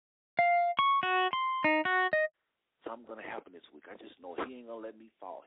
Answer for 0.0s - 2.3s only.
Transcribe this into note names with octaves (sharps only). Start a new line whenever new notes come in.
F5
C#6
F#4
C6
D#4
F#4
D#5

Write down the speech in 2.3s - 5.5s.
something's going to happen this week. I just know he ain't going to let me fall.